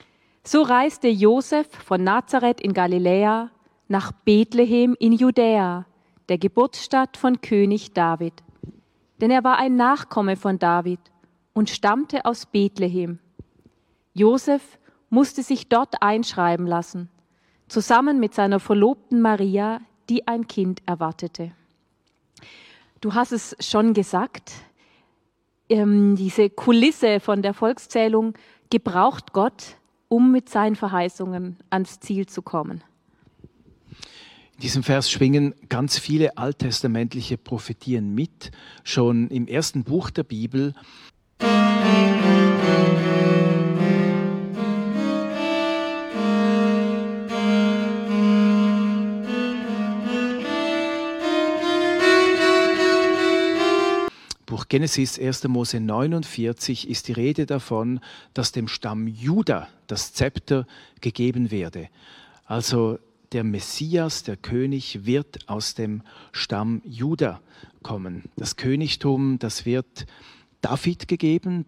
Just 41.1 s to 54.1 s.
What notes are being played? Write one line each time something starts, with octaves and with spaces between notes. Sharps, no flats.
G#3 A#3
G3 A3
F3 G3
E3 F#3
E3 F#3
F3 G3
G#3 A#3
C#4 D#4
D4 E4
G#3 A#3
G#3 A#3
G#3 A#3
A3 B3
G#3 A#3
A3 B3
D4 E4
D#4 F4
D#4 F4
E4 F#4
E4 F#4
E4 F#4
E4 F#4
F4 G4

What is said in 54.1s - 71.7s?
Buch Genesis 1. Mose 49 ist die Rede davon, dass dem Stamm Juda das Zepter gegeben werde. Also der Messias, der König, wird aus dem Stamm Juda kommen. Das Königtum, das wird David gegeben.